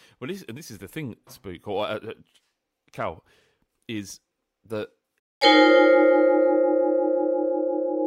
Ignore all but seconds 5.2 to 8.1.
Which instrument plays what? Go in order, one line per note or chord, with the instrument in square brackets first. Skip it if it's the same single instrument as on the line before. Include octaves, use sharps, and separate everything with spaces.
[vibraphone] D#4 F4 A#4 C5 C#5 G#5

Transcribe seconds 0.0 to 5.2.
Well, this and this is the thing, Spook or uh, uh, Cal, is that